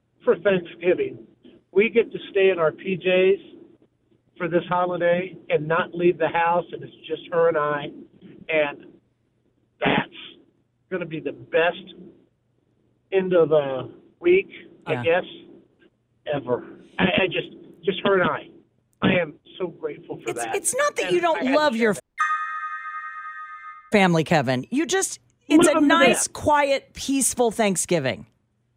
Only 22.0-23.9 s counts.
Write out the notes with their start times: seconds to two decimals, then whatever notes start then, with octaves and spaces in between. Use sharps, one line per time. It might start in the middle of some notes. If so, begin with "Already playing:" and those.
22.18 D#6 E6 G6 A6 A#6 C7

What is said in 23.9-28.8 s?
family, Kevin. You just, it's a Love to nice, death. quiet, peaceful Thanksgiving.